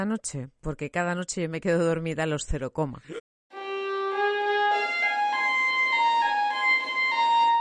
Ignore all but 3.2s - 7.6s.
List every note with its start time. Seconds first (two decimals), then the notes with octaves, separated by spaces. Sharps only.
3.53 G4
4.13 G#4
4.43 G#4
4.73 F5
5.02 G#5
5.33 C6
5.92 A#5
6.22 G#5
6.52 C6
6.82 C6
7.11 A#5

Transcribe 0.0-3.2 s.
noche? Porque cada noche yo me quedo dormida a los cero coma.